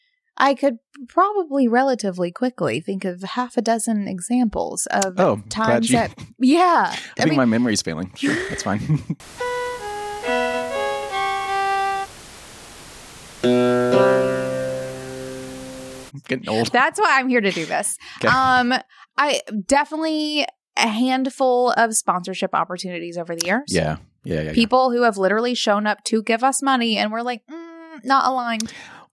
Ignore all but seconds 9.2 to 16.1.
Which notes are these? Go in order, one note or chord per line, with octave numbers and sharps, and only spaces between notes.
B4
G#4
B3 E5
G#4 C#5
G4 C#6
G4
B2
C3 G3